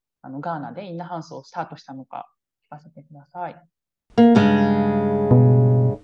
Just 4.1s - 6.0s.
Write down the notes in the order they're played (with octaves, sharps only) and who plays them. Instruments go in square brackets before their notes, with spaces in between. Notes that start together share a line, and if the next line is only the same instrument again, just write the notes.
[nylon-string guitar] A#3
G2 C#3 G#3
[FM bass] B2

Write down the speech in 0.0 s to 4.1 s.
あの、ガーナでインナーハウスをスタートしたのか、聞かせてください。